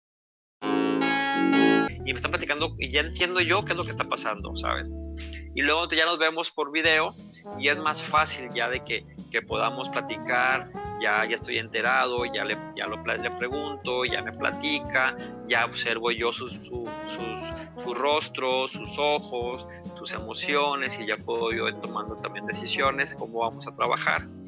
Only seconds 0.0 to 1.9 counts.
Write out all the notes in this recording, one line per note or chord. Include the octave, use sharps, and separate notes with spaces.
A1 G#2
C#4
F#1
A1 C#4